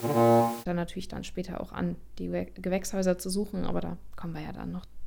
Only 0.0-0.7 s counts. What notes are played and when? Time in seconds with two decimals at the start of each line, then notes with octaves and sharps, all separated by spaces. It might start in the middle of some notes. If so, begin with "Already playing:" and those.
0.01 A#2
0.07 D3
0.13 A#2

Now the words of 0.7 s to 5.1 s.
dann natürlich dann später auch an, die Gewächshäuser zu suchen, aber da kommen wir ja dann noch